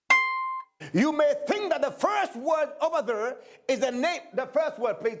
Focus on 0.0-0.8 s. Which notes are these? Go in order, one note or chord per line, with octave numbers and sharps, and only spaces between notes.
C6